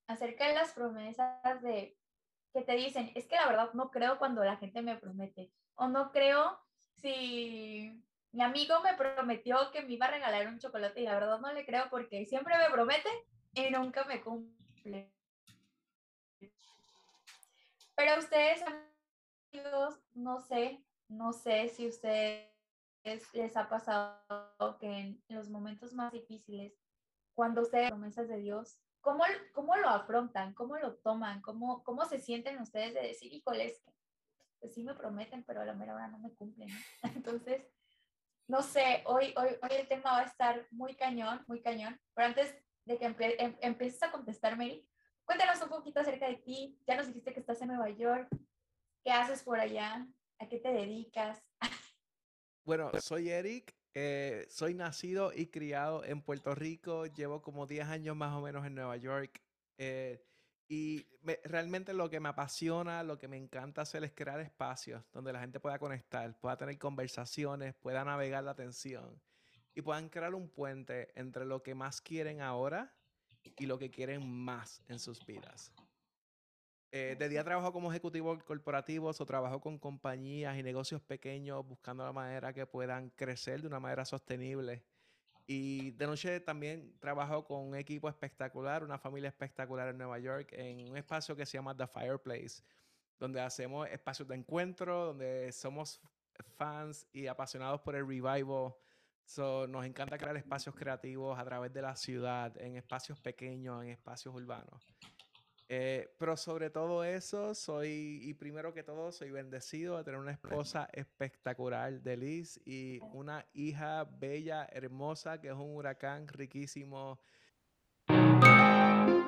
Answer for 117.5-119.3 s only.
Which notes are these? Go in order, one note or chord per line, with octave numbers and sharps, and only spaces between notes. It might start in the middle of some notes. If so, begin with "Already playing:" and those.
B2 D#3 F#3
G#3 C4 D#6 G6 C#7
G5
F4